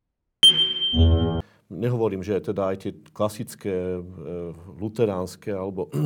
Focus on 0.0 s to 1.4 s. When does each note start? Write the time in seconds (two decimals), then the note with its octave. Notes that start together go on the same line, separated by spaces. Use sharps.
0.43 G7
0.95 E2